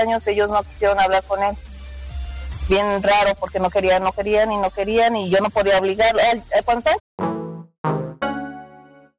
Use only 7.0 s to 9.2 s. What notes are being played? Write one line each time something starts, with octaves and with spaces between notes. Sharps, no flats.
F#2 A2 E3
C#2 C3 D#3
D2 C#4 F#5 F#6